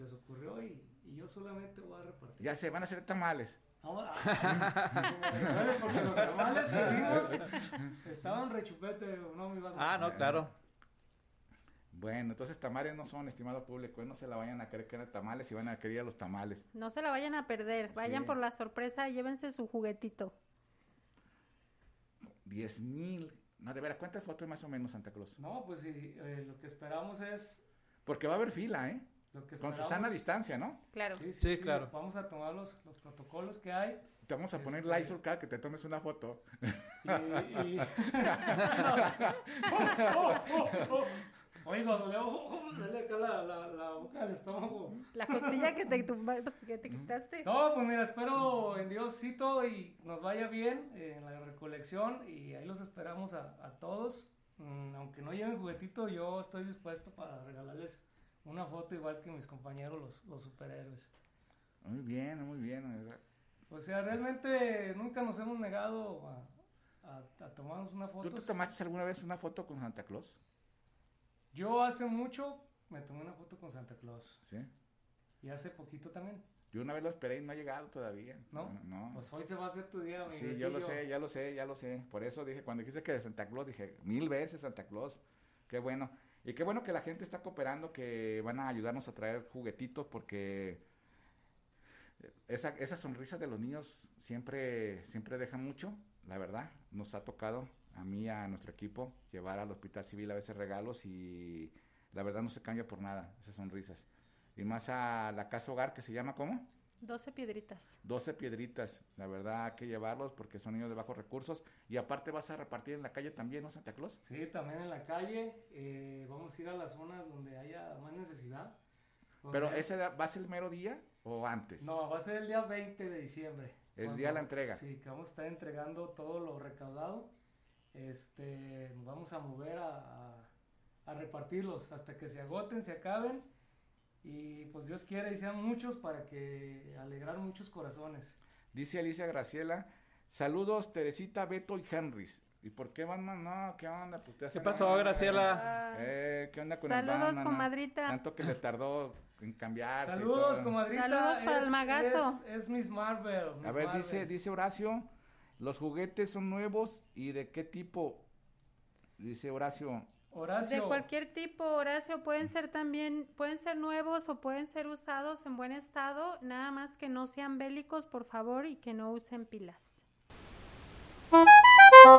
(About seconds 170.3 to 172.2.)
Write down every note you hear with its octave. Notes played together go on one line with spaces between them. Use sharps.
E4
G#5
B5
G5
C5
C4